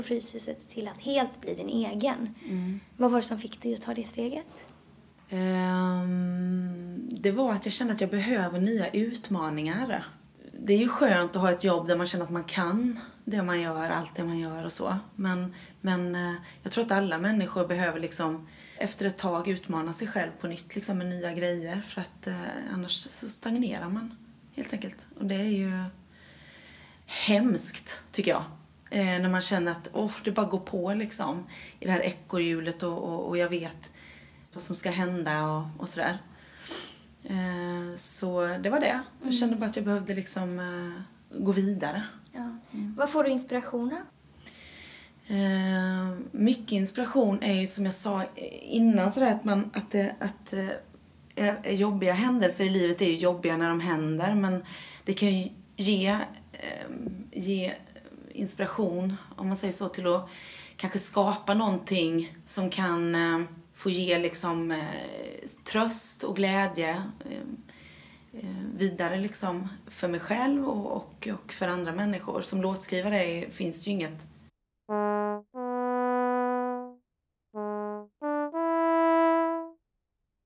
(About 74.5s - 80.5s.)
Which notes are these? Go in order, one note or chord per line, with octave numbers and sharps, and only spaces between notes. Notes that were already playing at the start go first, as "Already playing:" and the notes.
G#3
B3
G#3
D4
E4